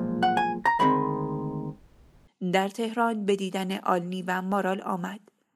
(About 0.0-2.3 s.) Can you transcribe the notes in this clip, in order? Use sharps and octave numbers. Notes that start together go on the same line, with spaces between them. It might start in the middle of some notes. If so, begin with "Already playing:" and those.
Already playing: B1 A#2 F3 G#3
F#5
G#5
A#5
D2 C3 D#3 G#3 C4 B5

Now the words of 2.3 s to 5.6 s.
در تهران به دیدن آلنی و مارال آمد.